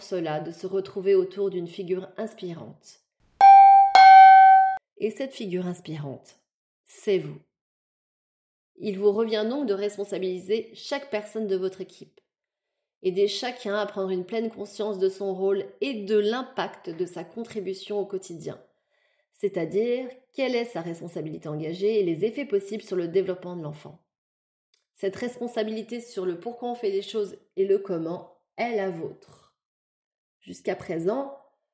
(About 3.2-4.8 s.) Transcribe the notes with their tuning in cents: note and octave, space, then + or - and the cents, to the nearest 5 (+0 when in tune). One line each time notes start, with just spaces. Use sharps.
G5 +5
G5 -35